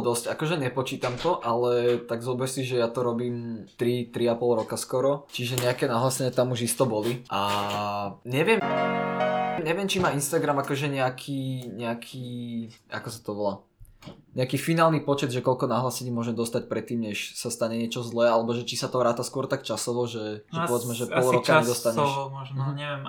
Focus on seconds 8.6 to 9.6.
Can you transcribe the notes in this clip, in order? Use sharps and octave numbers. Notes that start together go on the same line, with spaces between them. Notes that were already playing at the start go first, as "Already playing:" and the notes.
C#3 F#3 A#3 F5
D#5
C#5 F5
D#5 F#5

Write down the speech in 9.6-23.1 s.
neviem, či má Instagram akože nejaký, nejaký, ako sa to volá, nejaký finálny počet, že koľko nahlásení môže dostať predtým, než sa stane niečo zlé, alebo že či sa to ráta skôr tak časovo, že, že As, povedzme, že pol asi roka nedostaneš. časovo možno, Mhm. neviem,